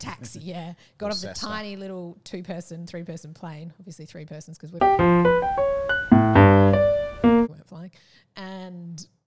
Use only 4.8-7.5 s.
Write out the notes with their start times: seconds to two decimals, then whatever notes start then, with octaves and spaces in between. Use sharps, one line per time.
4.81 G4
4.99 F3
5.25 B4
5.42 G5
5.58 C#5
5.89 F#6
6.12 A2
6.36 G2
6.73 D5
7.24 A#3